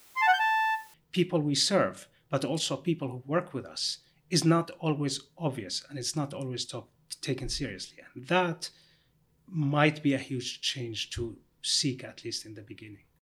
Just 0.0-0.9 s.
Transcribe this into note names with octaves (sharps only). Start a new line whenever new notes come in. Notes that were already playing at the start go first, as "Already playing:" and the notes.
C6
A5
F#5
G6
A5